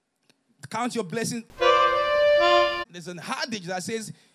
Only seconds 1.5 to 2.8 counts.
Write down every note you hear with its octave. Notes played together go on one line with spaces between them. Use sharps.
F4 B4 C5 D5
D5
F4